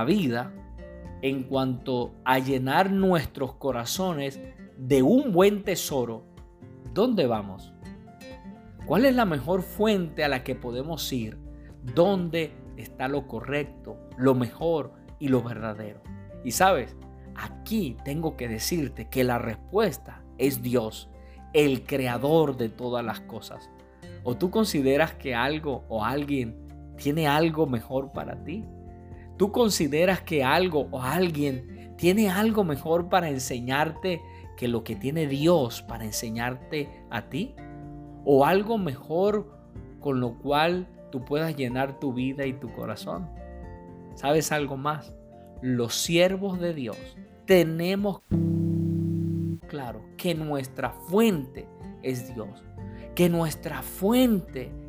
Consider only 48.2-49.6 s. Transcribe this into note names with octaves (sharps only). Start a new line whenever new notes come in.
G2 E3